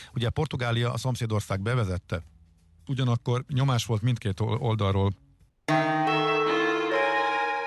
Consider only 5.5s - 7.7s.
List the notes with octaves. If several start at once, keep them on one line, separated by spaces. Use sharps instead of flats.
D#3 E5 G5
A4 E5 F#5 C#6
E4 F4
A#4 C#5 G#5 C6 D7